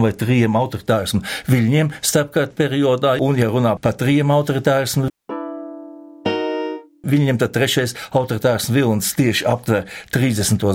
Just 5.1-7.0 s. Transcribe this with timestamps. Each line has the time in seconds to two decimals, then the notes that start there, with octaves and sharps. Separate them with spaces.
5.29 D4 E4 B4
6.26 D#4 F#4 A#4 D#5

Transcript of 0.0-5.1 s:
vai trim autoritārismu viļņiem starpkara periodā, un ja runā par trim autoritārismu